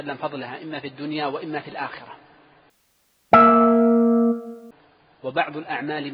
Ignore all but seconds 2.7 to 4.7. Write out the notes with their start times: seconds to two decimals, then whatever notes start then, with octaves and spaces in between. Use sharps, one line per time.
3.33 A#3 E5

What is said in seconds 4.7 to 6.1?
وبعض الأعمال